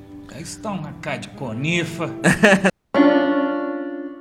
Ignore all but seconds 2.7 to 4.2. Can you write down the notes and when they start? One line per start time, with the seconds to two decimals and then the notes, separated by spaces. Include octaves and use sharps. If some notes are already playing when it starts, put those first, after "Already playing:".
2.94 C#4 D4 F4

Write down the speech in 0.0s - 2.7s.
Aí estão na cara de conifa.